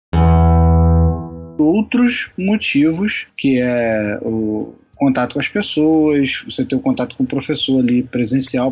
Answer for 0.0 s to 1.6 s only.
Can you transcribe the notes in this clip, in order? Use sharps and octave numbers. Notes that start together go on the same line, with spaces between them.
E2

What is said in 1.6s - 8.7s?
outros motivos, que é o contato com as pessoas, você ter o contato com o professor ali presencial